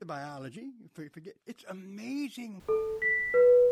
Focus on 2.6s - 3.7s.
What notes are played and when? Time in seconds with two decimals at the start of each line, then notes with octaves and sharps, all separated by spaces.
2.69 A4
3.02 B6
3.34 B4